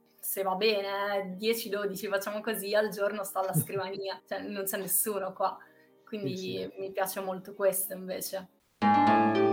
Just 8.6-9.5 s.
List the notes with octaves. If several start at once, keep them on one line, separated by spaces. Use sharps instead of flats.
G#2
D4
A2
G4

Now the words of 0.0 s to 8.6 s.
se va bene, 10-12, facciamo così, al giorno sto alla scrivania, cioè non c'è nessuno qua. Quindi Sì, mi piace molto questo invece.